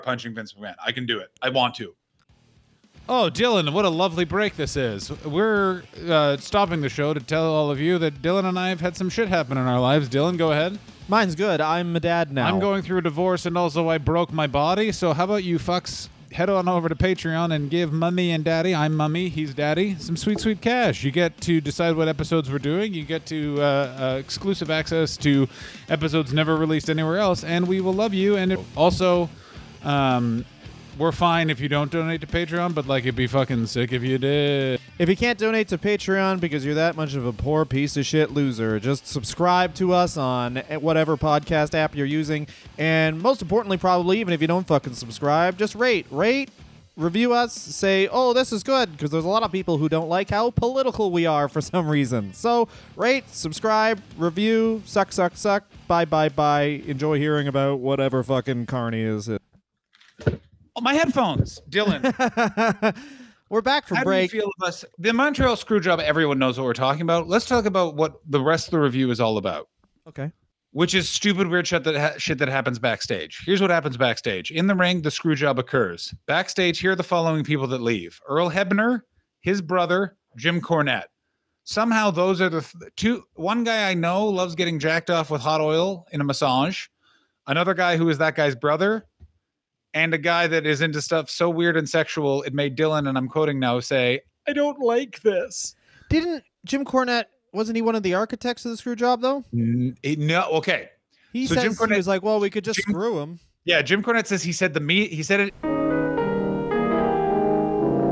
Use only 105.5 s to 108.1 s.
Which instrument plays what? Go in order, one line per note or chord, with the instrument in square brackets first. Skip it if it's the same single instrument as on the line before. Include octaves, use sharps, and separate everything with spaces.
[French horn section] D#3 A#3 C#4 G#4 C#5 [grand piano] D#4
[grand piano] B4
[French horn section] D#2 C#3 G3 [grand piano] A#4
[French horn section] E3 G3 A#3 [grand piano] G#4
[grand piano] E4
G4
[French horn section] D#2 D#3 G#3 D#4 G#4
C#3 E3 G3 A#3 E4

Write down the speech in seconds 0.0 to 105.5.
punching Vince McMahon. I can do it. I want to. Oh, Dylan, what a lovely break this is. We're uh, stopping the show to tell all of you that Dylan and I have had some shit happen in our lives. Dylan, go ahead. Mine's good. I'm a dad now. I'm going through a divorce and also I broke my body. So how about you fucks head on over to Patreon and give mummy and daddy, I'm mummy, he's daddy, some sweet, sweet cash. You get to decide what episodes we're doing. You get to uh, uh, exclusive access to episodes never released anywhere else. And we will love you. And also, um, we're fine if you don't donate to Patreon, but like it'd be fucking sick if you did. If you can't donate to Patreon because you're that much of a poor piece of shit loser, just subscribe to us on eh, whatever podcast app you're using. And most importantly, probably, even if you don't fucking subscribe, just rate, rate, review us, say, oh, this is good, because there's a lot of people who don't like how political we are for some reason. So rate, subscribe, review, suck, suck, suck, bye, bye, bye. Enjoy hearing about whatever fucking Carney is. Oh, my headphones, Dylan. We're back from How break. do you feel of us? The Montreal Screwjob, everyone knows what we're talking about. Let's talk about what the rest of the review is all about. okay. which is stupid weird shit that ha- shit that happens backstage. Here's what happens backstage. In the ring, the screw job occurs. Backstage, here are the following people that leave: Earl Hebner, his brother, Jim Cornette. Somehow, those are the th- two. One guy I know loves getting jacked off with hot oil in a massage. Another guy who is that guy's brother, and a guy that is into stuff so weird and sexual it made Dylan, and I'm quoting now, say, "I don't like this." Didn't Jim Cornette, wasn't he one of the architects of the screw job, though? N- no, okay. He So says Jim Cornette- he was like, well, we could just Jim- screw him. Yeah, Jim Cornette says he said the meet he said it